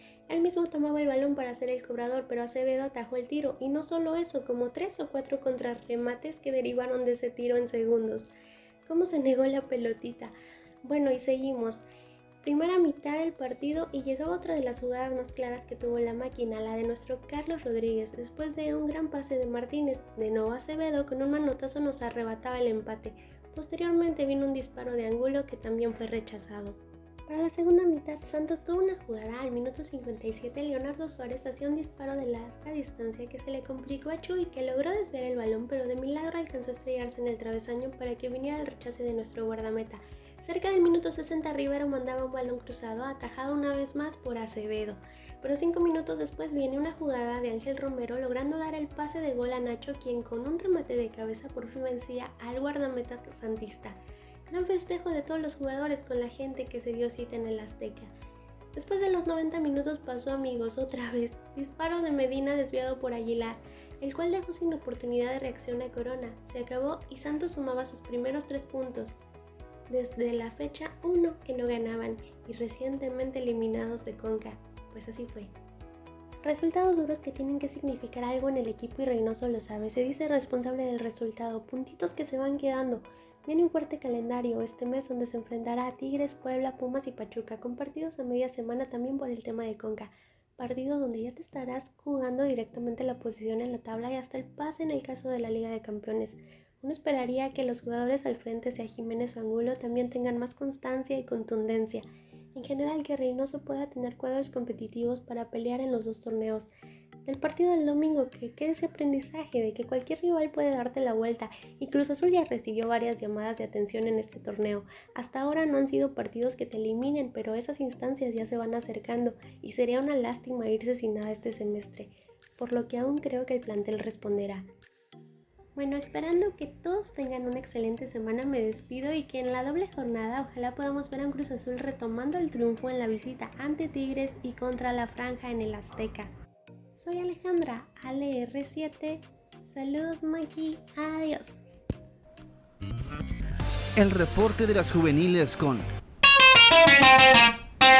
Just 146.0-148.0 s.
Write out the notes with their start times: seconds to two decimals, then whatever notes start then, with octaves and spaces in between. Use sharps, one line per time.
146.24 C#5
146.40 C5
146.56 A#4
146.71 E4
146.87 C#4
147.03 C4
147.19 C4
147.34 A#3
147.82 C4